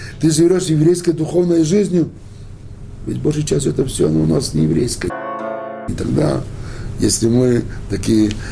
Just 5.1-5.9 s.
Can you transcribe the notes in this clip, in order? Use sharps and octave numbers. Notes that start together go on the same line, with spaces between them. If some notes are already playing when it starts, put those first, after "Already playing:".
Already playing: A2 C#3 F3 A3 C#5 F#5
A2 A3